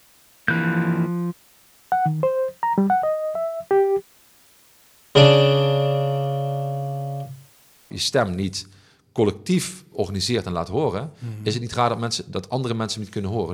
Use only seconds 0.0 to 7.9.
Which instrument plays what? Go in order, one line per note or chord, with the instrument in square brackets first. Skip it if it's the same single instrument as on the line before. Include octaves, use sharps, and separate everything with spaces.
[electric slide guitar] E3 A#3 [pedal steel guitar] F3 F#6 G6
[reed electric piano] F#5
D#3
C5
A#5
G3
F#5
D#5
E5
G4
[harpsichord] C#3 D4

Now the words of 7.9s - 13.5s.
je stem niet collectief organiseert en laat horen, mhm. is het niet raar dat, mensen, dat andere mensen niet kunnen horen.